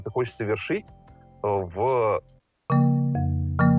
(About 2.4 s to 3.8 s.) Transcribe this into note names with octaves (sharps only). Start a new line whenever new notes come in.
C#3 F3 A#3
F2
C#3 F3 A#3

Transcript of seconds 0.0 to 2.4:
ты хочешь совершить э, в